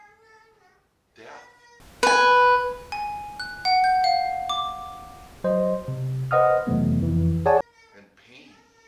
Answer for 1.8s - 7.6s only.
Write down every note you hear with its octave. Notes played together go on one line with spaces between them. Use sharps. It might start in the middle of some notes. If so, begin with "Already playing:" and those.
B4 G#5
G#5
F#6
F#5
G6
F5
D6
F#3 C5 D#5
C3
B4 C5 D#5 F#5 D#6 F6
F2 C3 E3 F#3 A3 B3
F2 E3
G#4 C#5 D5 F#5 G#5 A5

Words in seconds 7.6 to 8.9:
and pain,